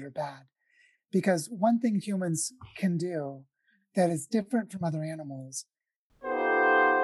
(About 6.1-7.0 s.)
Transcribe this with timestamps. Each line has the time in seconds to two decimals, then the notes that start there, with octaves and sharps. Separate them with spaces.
6.24 B3 D#4 F4 G4 A4 C5